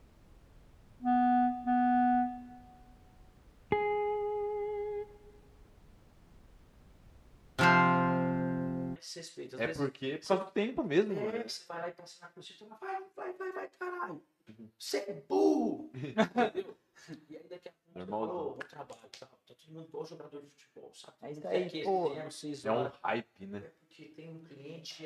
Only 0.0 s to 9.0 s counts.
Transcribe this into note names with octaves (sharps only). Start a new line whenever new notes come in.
B3
B3
G#4
C3 F3 C5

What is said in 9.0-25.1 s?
desrespeito. Às É vezes, porque é por causa do tempo mesmo, mano. é, você vai lá e passa na cozinha e fala, vai, vai, vai, vai, caralho. Você é burro! Entendeu? E aí daqui a pouco você Normalzão. falou, bom trabalho, tal. Todo mundo igual jogador de futebol, sabe? É isso aí, pô. querendo, seis É um horas. hype, né? É porque tem um cliente